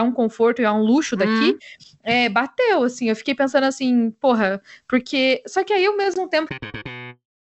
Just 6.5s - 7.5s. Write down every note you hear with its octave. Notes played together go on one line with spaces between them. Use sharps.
C3
G#2
G#2
B2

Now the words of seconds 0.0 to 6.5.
um conforto e é um luxo daqui, uhum. é, bateu assim, eu fiquei pensando assim, porra, porque só que aí ao mesmo tempo